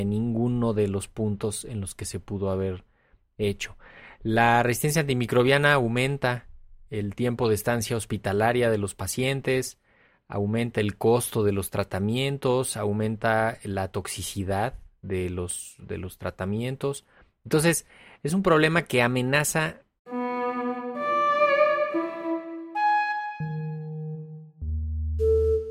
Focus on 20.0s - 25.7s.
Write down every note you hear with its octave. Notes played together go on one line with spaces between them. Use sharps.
B3
D5
E4
G#5
D#3
D#2
A4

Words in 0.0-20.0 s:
en ninguno de los puntos en los que se pudo haber hecho. La resistencia antimicrobiana aumenta el tiempo de estancia hospitalaria de los pacientes, aumenta el costo de los tratamientos, aumenta la toxicidad de los, de los tratamientos. Entonces, es un problema que amenaza